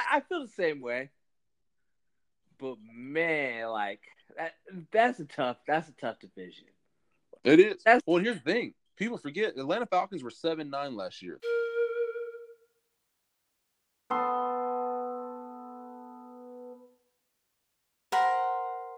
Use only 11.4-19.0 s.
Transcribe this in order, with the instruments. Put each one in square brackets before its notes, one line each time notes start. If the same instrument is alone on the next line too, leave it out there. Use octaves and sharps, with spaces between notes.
[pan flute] A#4
[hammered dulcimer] B3 A4 C6
[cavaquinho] A#4 C5 F#5 B5